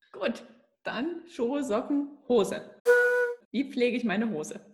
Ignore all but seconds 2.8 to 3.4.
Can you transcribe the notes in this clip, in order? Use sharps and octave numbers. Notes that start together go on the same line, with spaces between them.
B4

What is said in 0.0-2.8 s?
Gut, dann Schuhe, Socken, Hose.